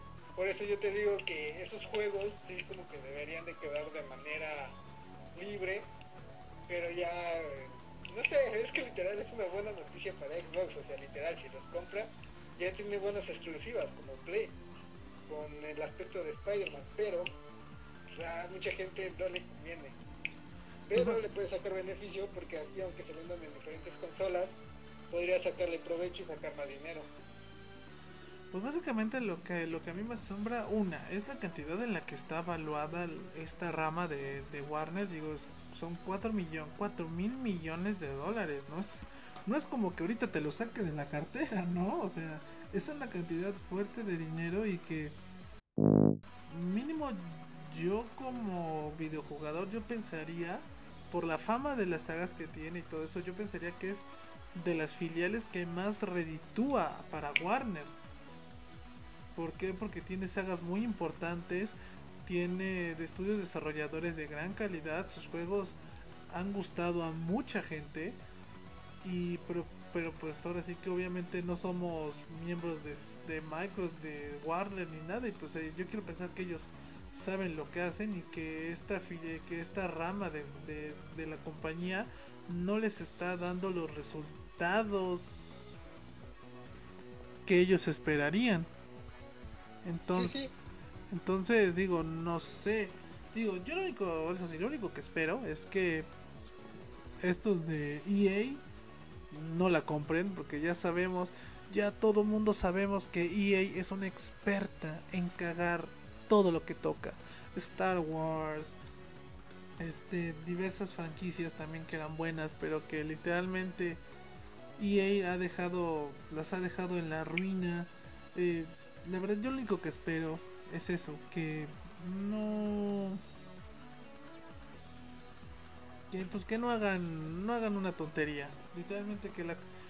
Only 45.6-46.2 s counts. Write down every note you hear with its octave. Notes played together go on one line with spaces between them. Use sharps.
G#1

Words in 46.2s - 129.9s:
mínimo yo como videojugador yo pensaría, por la fama de las sagas que tiene y todo eso, yo pensaría que es de las filiales que más reditúa para Warner. ¿Por qué? Porque tiene sagas muy importantes, tiene de estudios desarrolladores de gran calidad, sus juegos han gustado a mucha gente y pero, pero pues ahora sí que obviamente no somos miembros de, de Microsoft, de Warner ni nada y pues eh, yo quiero pensar que ellos saben lo que hacen y que esta que esta rama de, de, la compañía no les está dando los resultados que ellos esperarían. Entonces entonces digo no sé. Digo yo lo único lo único que espero es que estos de EA no la compren porque ya sabemos ya todo mundo sabemos que EA es una experta en cagar todo lo que toca. Star Wars, este, diversas franquicias también que eran buenas, pero que literalmente EA ha dejado, las ha dejado en la ruina. Eh, la verdad, yo lo único que espero es eso, que no que pues que no hagan no hagan una tontería literalmente que la